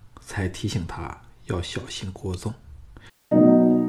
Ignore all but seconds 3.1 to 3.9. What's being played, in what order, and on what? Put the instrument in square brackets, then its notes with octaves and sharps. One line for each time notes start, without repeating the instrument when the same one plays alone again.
[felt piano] B2 F#3 B3 D#4